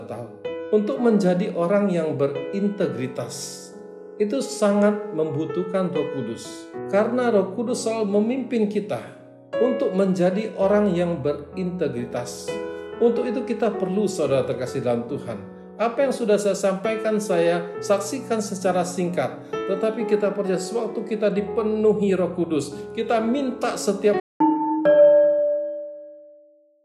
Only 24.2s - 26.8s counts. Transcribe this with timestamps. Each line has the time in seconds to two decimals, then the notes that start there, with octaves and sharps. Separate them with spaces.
24.40 D#4
24.85 D5